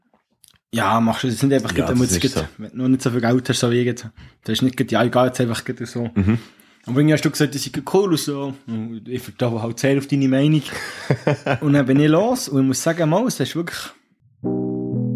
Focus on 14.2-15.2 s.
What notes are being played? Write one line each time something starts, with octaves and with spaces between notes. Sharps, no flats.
B2 F#3 B3 D#4 G4
B2 G#3 B3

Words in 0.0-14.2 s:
ja, machst du es nicht einfach, Ja, das ist jetzt, so. wenn du noch nicht so viel Geld hast, so wie jetzt. Das ist nicht, ja, ich gehe jetzt einfach so. Mhm. Aber irgendwie hast du gesagt, das ist cool und so. Und ich vertraue halt sehr auf deine Meinung. und dann bin ich los und ich muss sagen, mal, es ist wirklich,